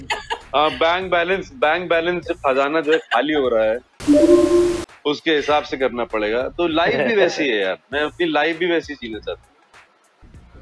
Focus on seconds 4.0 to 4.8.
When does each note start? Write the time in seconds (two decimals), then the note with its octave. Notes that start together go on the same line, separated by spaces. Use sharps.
4.07 D4
4.14 D5
4.21 E4
4.28 F4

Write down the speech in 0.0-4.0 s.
बैंक बैलेंस बैंक बैलेंस खजाना जो है खाली हो रहा है